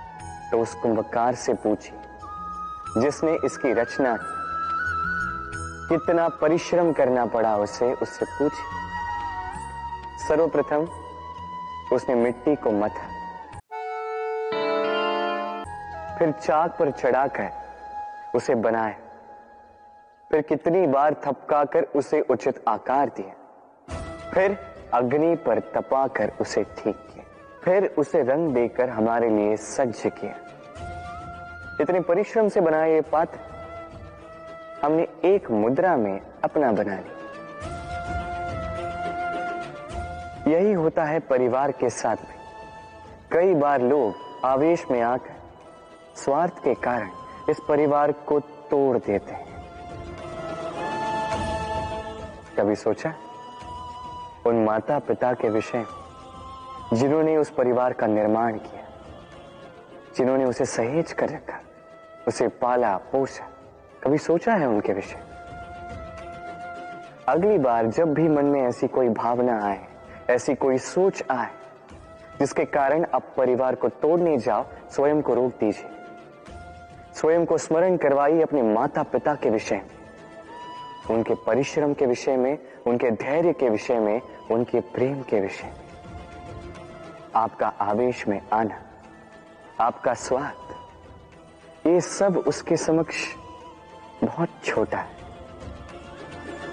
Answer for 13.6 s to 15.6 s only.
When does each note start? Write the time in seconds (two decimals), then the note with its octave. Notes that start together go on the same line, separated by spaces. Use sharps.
13.71 A4 F#5
14.52 G#3 D4 E4
14.84 F4